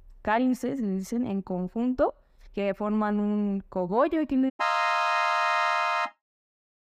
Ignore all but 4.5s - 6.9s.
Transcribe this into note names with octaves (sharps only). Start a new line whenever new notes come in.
D#5 F5 G#5 A#5 C6 E6